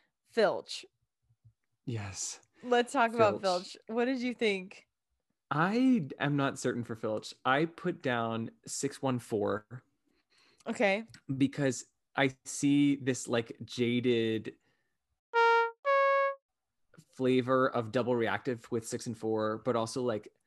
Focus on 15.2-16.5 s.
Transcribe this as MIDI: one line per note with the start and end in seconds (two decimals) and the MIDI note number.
15.35 15.66 70
15.86 16.30 73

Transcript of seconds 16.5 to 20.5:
flavor of double reactive with six and four, but also like,